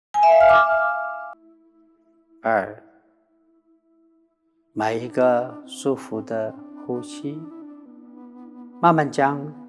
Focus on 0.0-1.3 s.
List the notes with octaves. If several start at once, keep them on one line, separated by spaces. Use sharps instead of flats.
G#5
E5
F5
F6
D6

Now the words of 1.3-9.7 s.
二，每一个舒服的呼吸，慢慢将